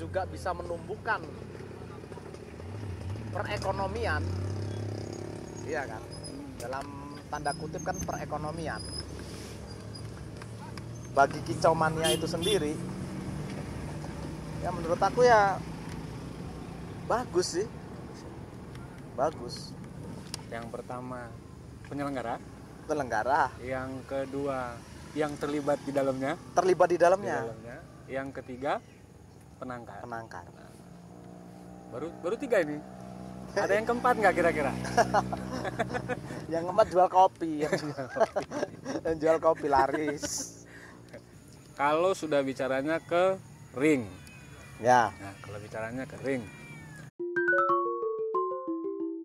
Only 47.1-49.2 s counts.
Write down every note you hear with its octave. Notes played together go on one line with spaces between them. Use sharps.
F4
F4 G6
F#6
C#5
E6
F4 C#6
A#4
A4
A4
F#4 C6
C5
E4
G4
E4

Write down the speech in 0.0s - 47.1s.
juga bisa menumbuhkan perekonomian. Iya kan? Dalam tanda kutip kan perekonomian. Bagi kicauannya itu sendiri ya menurut aku ya bagus sih. Bagus yang pertama penyelenggara. Penyelenggara. Yang kedua yang terlibat di dalamnya. Terlibat di di dalamnya. Dalamnya yang ketiga penangkar. Penangkar. Baru baru tiga ini. Ada yang keempat nggak kira-kira? Yang keempat jual kopi. Yang yang jual kopi laris. Kalau sudah bicaranya ke ring. Ya. Nah kalau bicaranya ke ring